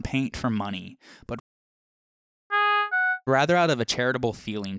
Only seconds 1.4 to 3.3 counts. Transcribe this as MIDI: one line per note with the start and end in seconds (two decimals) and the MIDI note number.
2.52 2.84 68
2.92 3.13 78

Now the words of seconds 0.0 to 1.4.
paint for money, but